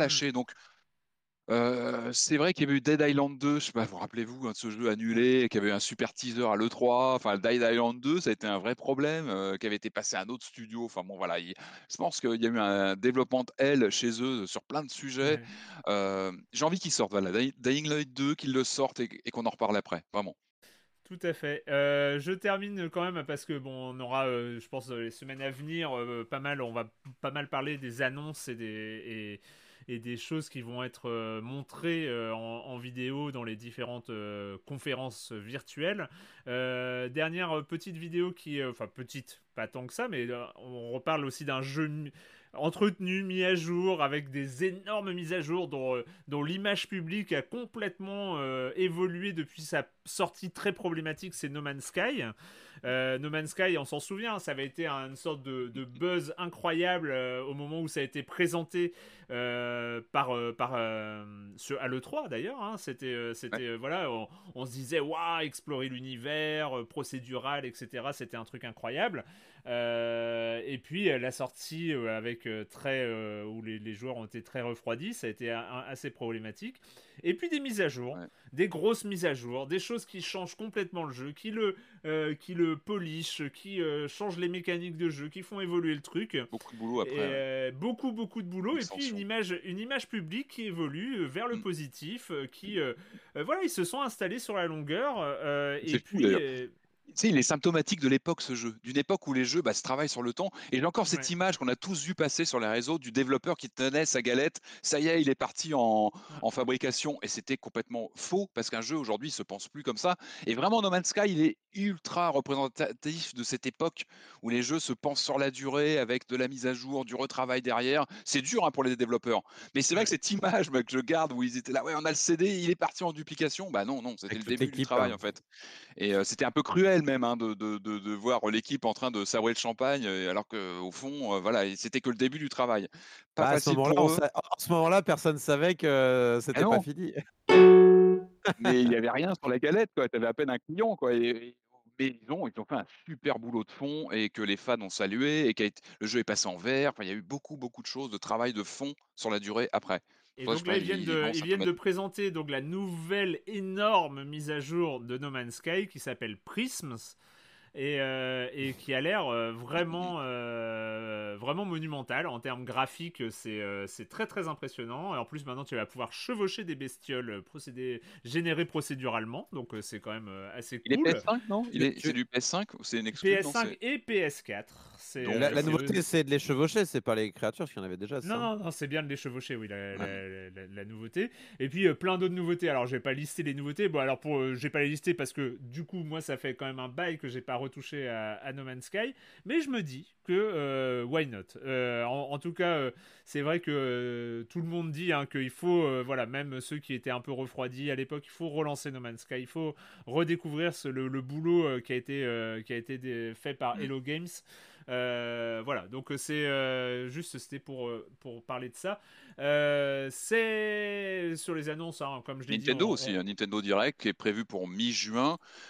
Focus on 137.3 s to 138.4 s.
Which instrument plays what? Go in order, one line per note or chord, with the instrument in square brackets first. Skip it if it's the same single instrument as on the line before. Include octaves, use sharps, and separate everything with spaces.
[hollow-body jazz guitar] F#3 F#4 A4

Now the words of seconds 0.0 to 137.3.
lâché, donc euh, c'est vrai qu'il y avait eu Dead Island 2, je sais pas, vous rappelez-vous hein, de ce jeu annulé, qu'il y avait eu un super teaser à l'E3, enfin Dead Island 2, ça a été un vrai problème, euh, qui avait été passé à un autre studio, enfin bon voilà, je pense qu'il y a eu un développement de L chez eux sur plein de sujets. Euh, j'ai envie qu'ils sortent, voilà, Dying Light 2, qu'ils le sortent et, qu'on en reparle après, vraiment. Tout à fait. je termine quand même parce que bon, on aura, je pense, les semaines à venir, pas mal, on va pas mal parler des annonces et des et des choses qui vont être euh, montrées euh, en, vidéo dans les différentes euh, conférences virtuelles. dernière petite vidéo qui, enfin petite, pas tant que ça, mais on reparle aussi d'un jeu entretenu, mis à jour, avec des énormes mises à jour dont, dont l'image publique a complètement évolué depuis sa sortie très problématique, c'est No Man's Sky. no Man's Sky, on s'en souvient, ça avait été une sorte de, buzz incroyable au moment où ça a été présenté euh, par, euh, par euh, à l'E3 d'ailleurs. Hein, c'était, c'était voilà, on, se disait waouh, explorer l'univers, procédural, etc. C'était un truc incroyable. et puis la sortie avec très où les, joueurs ont été très refroidis, ça a été assez problématique. Et puis des mises à jour, des grosses mises à jour, des choses qui changent complètement le jeu, qui le qui le polish, qui changent les mécaniques de jeu, qui font évoluer le truc. Beaucoup de boulot après. beaucoup beaucoup de boulot et puis une image une image publique qui évolue euh, vers le mm. positif, euh, qui, euh, voilà, ils se sont installés sur la longueur. et puis, sais, il est symptomatique de l'époque, ce jeu. D'une époque où les jeux bah, se travaillent sur le temps. Et j'ai encore cette image qu'on a tous vu passer sur les réseaux du développeur qui tenait sa galette. Ça y est, il est parti en, fabrication. Et c'était complètement faux parce qu'un jeu aujourd'hui se pense plus comme ça. Et vraiment, No Man's Sky, il est ultra représentatif de cette époque où les jeux se pensent sur la durée avec de la mise à jour, du retravail derrière. C'est dur hein, pour les développeurs. Mais c'est vrai que cette image que je garde où ils étaient là, ouais, on a le CD, il est parti en duplication. Bah non, non, c'était le début du travail hein. en fait. Et euh, c'était un peu cruel même hein, de, de, de, voir l'équipe en train de savourer le champagne, alors qu'au fond, euh, voilà, c'était que le début du travail. Pas à ce moment-là, ce moment personne savait que c'était ah pas fini.